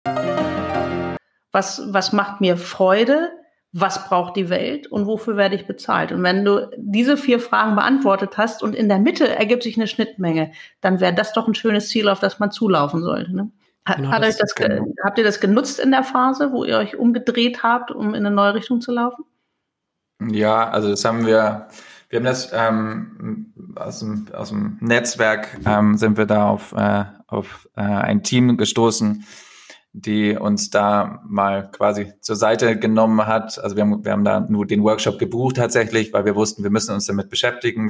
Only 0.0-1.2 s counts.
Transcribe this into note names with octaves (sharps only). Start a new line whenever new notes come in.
C3 F5
D#5
F3 D5
F2 D#4 D#5
F2
G5
C3 F4 F5
F3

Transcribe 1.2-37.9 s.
Was, was macht mir Freude? Was braucht die Welt und wofür werde ich bezahlt? Und wenn du diese vier Fragen beantwortet hast und in der Mitte ergibt sich eine Schnittmenge, dann wäre das doch ein schönes Ziel, auf das man zulaufen sollte. Ne? Hat, genau, hat das euch das, genau. habt ihr das genutzt in der Phase, wo ihr euch umgedreht habt, um in eine neue Richtung zu laufen? Ja, also das haben wir, wir haben das ähm, aus, dem, aus dem Netzwerk ähm, sind wir da auf, äh, auf äh, ein Team gestoßen, die uns da mal quasi zur Seite genommen hat. Also wir haben, wir haben da nur den Workshop gebucht tatsächlich, weil wir wussten, wir müssen uns damit beschäftigen.